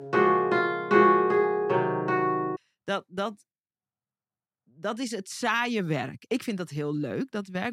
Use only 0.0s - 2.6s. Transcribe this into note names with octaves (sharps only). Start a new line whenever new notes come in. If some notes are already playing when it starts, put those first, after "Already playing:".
Already playing: C#3
A#2 F3 G#3 F#4
F4
A#2 F3 G#3 F#4
G#4
C3 D#3 F#3
F#4